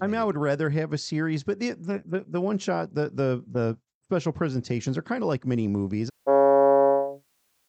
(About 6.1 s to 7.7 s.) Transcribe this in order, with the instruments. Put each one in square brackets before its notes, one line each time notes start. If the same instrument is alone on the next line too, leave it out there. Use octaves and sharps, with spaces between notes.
[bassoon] C#3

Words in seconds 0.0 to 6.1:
I mean, may I would rather have a series, but the the the, the one shot, the the the special presentations are kind of like mini movies.